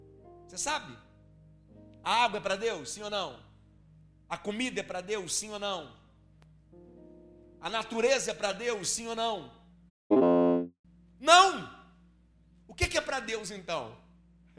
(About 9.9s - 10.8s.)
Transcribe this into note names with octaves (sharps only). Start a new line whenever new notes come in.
G#2
C3
F2